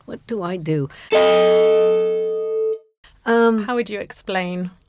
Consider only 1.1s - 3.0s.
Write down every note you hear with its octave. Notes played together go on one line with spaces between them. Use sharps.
A4 D#5